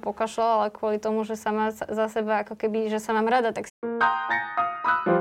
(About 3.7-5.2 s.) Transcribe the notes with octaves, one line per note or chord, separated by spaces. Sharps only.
A#3
G5 A#5 C6 D#6 F#6 G6
G#5 A#5 A6 A#6 C#7
F5 D#6
B5 D#6 E6 F#6
F3 G3 F4 G4 C5